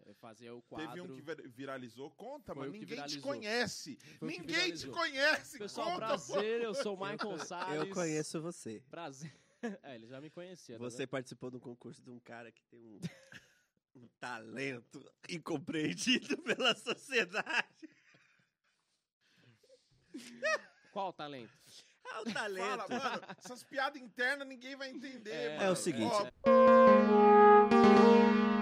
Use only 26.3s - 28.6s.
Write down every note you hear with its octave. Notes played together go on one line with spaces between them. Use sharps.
A#3 C5
A#3
G#3
G#4
A#3 G4
G#3
A#3
A#4